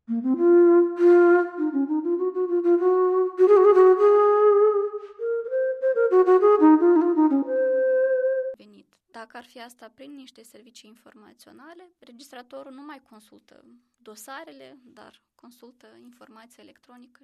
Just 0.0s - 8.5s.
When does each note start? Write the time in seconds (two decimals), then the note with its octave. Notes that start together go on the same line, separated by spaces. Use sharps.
0.08 A#3
0.23 C4
0.37 F4
0.98 F4
1.58 D#4
1.73 C#4
1.88 D#4
2.04 F4
2.18 F#4
2.34 F#4
2.48 F4
2.64 F4
2.79 F#4
3.39 F#4
3.48 G#4
3.57 F#4
3.65 G#4
3.74 F#4
3.99 G#4
5.20 A#4
5.44 A#4
5.50 C5
5.81 C5
5.95 A#4
6.11 F#4
6.26 F#4
6.41 G#4
6.60 D#4
6.80 F4
6.96 D#4
7.01 F4
7.16 D#4
7.30 C#4
7.46 C5